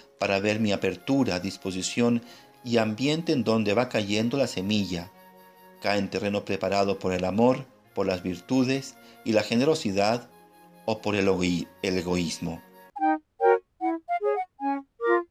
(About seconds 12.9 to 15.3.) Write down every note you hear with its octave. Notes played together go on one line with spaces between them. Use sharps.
G#5
D#4 G5
F#4 A#4 C#5 G5
E4 F#5
F5
G#4 C#5
F#5
C#4 G#5
F4 A#4 D6